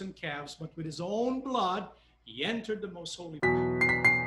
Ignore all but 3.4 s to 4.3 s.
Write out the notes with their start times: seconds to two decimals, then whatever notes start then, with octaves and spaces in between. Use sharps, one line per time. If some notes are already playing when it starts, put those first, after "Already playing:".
3.42 E2 B2 F#3 B6
3.81 C7
3.89 B6
4.05 C7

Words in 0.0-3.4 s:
and calves, but with his own blood, he entered the most holy